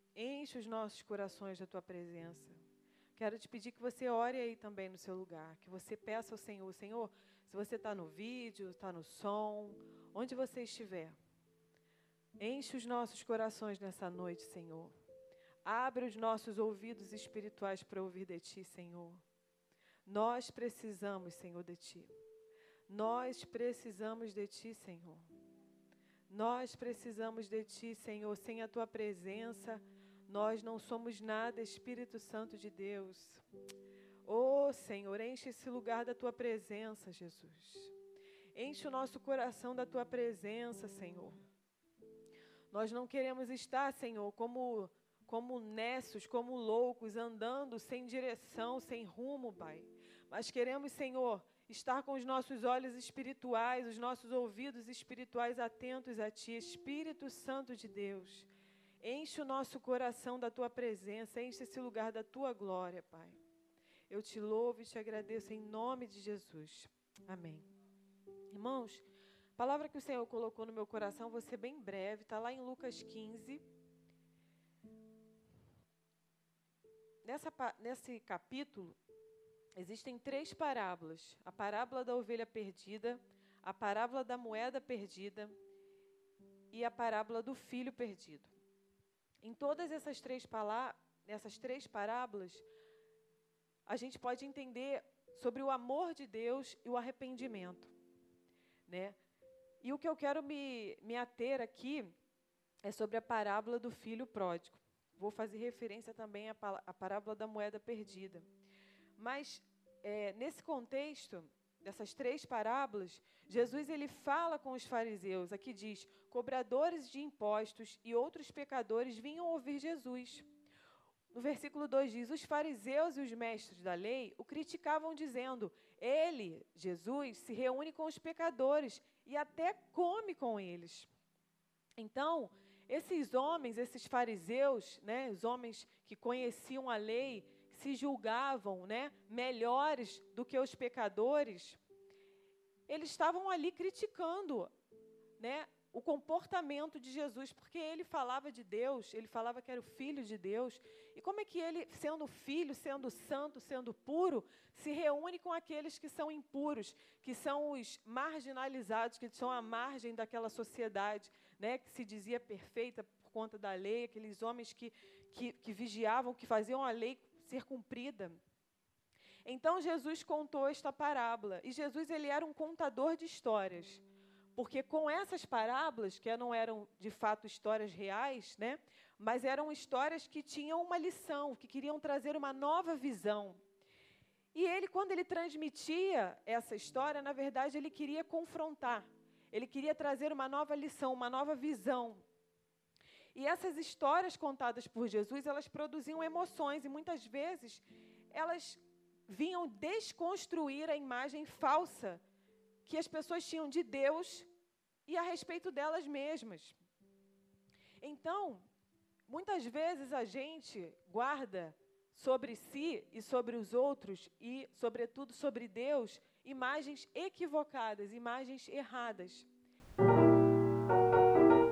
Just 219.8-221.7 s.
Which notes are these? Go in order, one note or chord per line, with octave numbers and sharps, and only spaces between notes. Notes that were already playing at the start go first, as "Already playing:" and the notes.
A#2 G3 G4
A#4
E4 G4
F#4 A#4
F#4 A#4
E4 G4
A#4